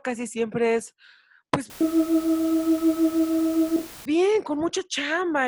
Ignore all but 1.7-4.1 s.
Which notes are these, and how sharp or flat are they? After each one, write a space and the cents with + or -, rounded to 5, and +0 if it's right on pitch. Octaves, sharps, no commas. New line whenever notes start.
E4 -35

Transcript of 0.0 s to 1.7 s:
casi siempre es, pues